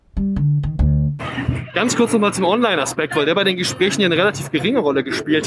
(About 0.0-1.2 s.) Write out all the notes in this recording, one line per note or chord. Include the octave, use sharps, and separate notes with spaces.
G3
D3
D#3
D2